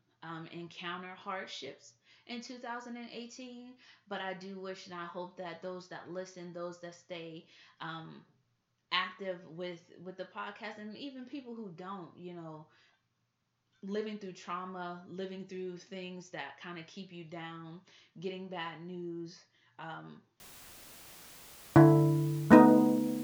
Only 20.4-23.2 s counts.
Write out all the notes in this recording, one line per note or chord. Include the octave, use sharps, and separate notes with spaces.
D3 E4
A3 B3 D#4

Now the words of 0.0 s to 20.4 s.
um, encounter hardships in 2018. But I do wish and I hope that those that listen, those that stay um, active with with the podcast, and even people who don't, you know, living through trauma, living through things that kind of keep you down, getting bad news. Um,